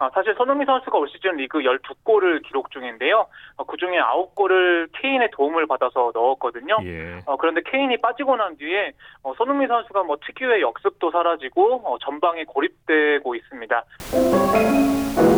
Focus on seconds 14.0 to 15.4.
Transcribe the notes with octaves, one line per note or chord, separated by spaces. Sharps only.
C4 E4 F4
G3 C#5
A3 E5 F5 D#7
C#4
E3 G#3 A#3 F4 F#4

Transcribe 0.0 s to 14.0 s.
어, 사실 손흥민 선수가 올 시즌 리그 12골을 기록 중인데요. 어, 그중에 9골을 케인의 도움을 받아서 넣었거든요. 예. 어, 그런데 케인이 빠지고 난 뒤에 어, 손흥민 선수가 뭐 특유의 역습도 사라지고 어, 전방에 고립되고 있습니다.